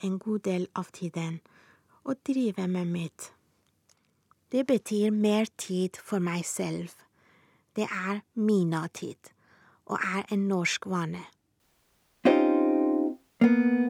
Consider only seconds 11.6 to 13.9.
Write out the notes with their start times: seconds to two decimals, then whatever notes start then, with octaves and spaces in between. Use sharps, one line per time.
12.25 C4 C#4 D#4 F4 G4 C5
13.41 A#3 B3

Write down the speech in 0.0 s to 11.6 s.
en god del av tiden og drive med mitt. Det betyr mer tid for meg selv. Det er mina-tid, og er en norsk vane.